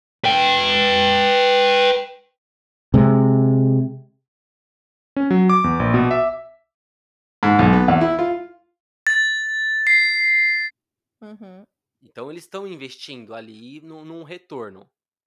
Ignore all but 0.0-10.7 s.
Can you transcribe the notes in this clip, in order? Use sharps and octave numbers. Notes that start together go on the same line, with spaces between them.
B4 G5
C3 G#3
C#4
F#3
D6
E2
A#1
B2
E5
G#2
B1
B3
E2
E4
F4
A6
C7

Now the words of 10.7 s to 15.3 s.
Uhum. Então eles estão investindo ali no, num retorno.